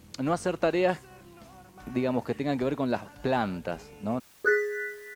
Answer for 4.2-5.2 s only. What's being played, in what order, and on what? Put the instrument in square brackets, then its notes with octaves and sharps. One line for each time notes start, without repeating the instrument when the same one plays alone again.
[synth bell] G#4 F#6 A6 B6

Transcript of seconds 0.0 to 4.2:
no hacer tareas, digamos, que tengan que ver con las plantas, ¿no?